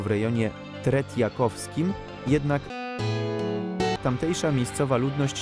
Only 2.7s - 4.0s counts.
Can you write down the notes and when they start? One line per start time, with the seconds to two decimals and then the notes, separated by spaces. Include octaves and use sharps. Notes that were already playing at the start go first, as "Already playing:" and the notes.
Already playing: B3
2.99 A2 G#4 B4
3.39 F#3
3.80 A2 F#4 A4